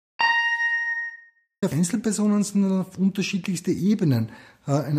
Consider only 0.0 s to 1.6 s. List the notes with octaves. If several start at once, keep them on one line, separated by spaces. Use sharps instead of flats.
A#5 A#6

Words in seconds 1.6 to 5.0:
auf Einzelpersonen, sondern auf unterschiedlichste Ebenen. Äh, ein